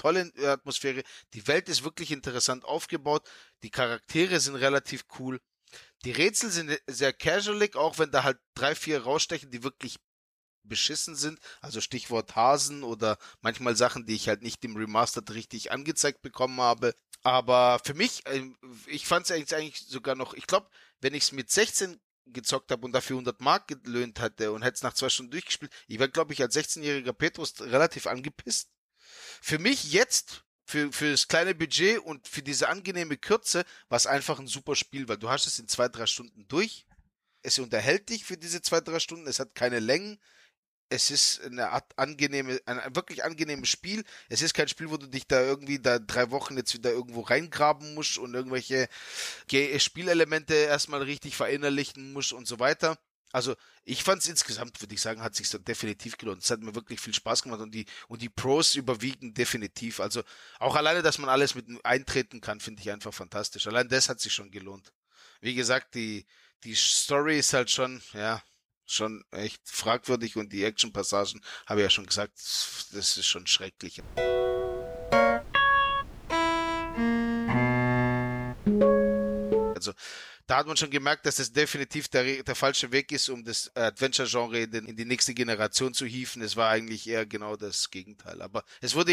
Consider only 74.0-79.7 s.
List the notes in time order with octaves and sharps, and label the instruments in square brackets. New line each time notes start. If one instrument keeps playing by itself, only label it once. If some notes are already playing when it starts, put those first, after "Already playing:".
[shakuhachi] F#4 [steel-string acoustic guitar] B4 E5 F#5
[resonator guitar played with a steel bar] A#3 [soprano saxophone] C#5 [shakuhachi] D5
[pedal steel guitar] C#5
[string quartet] E4
A#3
B2
[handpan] G#3
C#5
A4